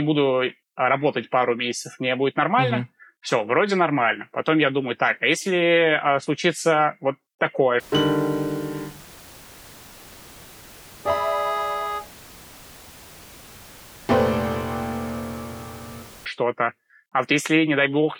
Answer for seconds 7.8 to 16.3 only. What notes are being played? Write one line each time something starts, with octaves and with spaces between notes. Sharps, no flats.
D3 D#3 G3 F#7
G#4 D5 E5 B5
F1 A#2 A3 B4 C5 G5